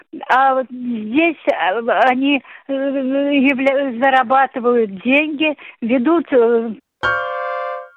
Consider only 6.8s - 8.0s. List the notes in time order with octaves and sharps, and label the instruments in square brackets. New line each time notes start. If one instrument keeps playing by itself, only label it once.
[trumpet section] C5 D5 F5 [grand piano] C#6 F6 G6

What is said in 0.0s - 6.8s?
а здесь э, они э, зарабатывают деньги, ведут